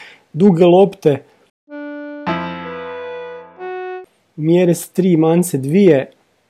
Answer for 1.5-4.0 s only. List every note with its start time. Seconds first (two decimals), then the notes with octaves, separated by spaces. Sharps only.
1.70 D4
2.27 F2 F3 E4
2.64 B4
3.59 F#4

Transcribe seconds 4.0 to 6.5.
Mjerez 3, Mance 2,